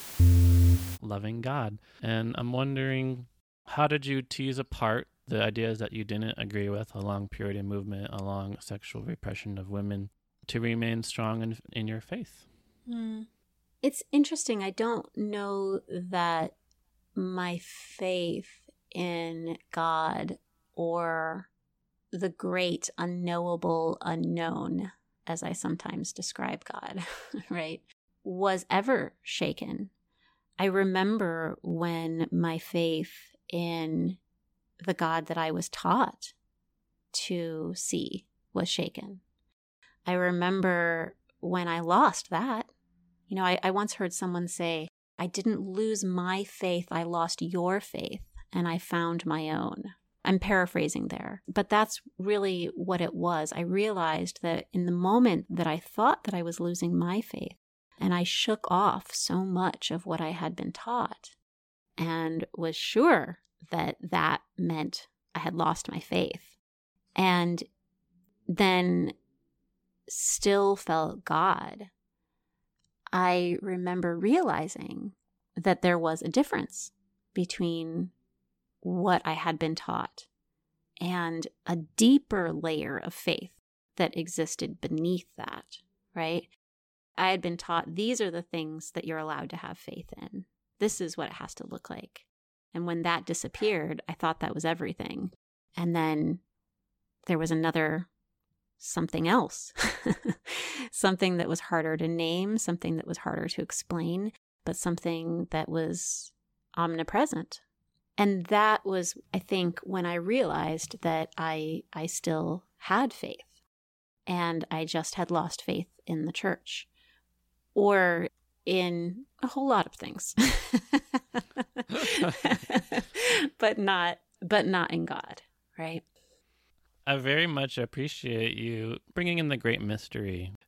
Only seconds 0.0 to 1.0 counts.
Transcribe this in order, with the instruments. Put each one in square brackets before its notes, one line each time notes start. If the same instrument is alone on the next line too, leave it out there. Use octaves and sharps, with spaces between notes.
[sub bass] F2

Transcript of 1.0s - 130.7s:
loving God. And I'm wondering how did you tease apart the ideas that you didn't agree with along purity movement, along sexual repression of women, to remain strong in, in your faith? Mm. It's interesting. I don't know that my faith in God or the great unknowable unknown, as I sometimes describe God, right, was ever shaken. I remember when my faith in the God that I was taught to see was shaken. I remember when I lost that. You know, I, I once heard someone say, I didn't lose my faith, I lost your faith, and I found my own. I'm paraphrasing there, but that's really what it was. I realized that in the moment that I thought that I was losing my faith, and I shook off so much of what I had been taught and was sure that that meant I had lost my faith. And then still felt God. I remember realizing that there was a difference between what I had been taught and a deeper layer of faith that existed beneath that, right? I had been taught these are the things that you're allowed to have faith in. This is what it has to look like. And when that disappeared, I thought that was everything. And then there was another something else, something that was harder to name, something that was harder to explain, but something that was omnipresent and that was, I think, when I realized that I, I still had faith and I just had lost faith in the church or in a whole lot of things, but not, but not in God, right? I very much appreciate you bringing in the great mystery